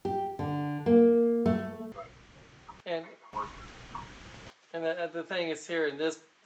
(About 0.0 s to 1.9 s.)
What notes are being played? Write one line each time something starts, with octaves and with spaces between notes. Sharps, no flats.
G4
D3
A#3
A3